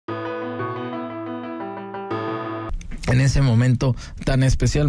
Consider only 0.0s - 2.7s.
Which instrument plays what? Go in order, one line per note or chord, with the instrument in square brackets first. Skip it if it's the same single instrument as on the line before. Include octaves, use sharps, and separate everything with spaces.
[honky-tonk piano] A2 [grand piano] B4
[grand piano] B4
B3
B2
B3
E4
E4
B3
E4
G3
G3
G3
[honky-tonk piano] A2 [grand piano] A4
[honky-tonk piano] B2 [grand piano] E4
[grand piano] E4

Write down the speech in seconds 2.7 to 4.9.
en ese momento tan especial.